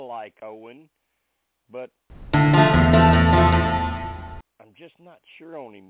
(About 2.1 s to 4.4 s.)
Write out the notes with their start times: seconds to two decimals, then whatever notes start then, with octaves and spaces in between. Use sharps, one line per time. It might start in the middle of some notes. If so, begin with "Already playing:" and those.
2.33 A2 D3
2.53 F3 A3
2.73 E2 A2
2.93 F3 A3
3.13 A2
3.33 F3 A3
3.52 A2